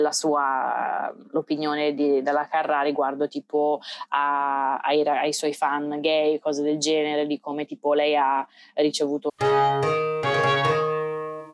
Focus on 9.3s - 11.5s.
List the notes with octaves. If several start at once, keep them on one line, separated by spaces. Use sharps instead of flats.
C#3 D#5
D#3
C#3 C#5
D#3
C#3
D#3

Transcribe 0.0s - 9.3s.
la sua, l'opinione di, della Carrà riguardo tipo a, ai, ai, suoi fan gay, cose del genere, di come tipo lei ha ricevuto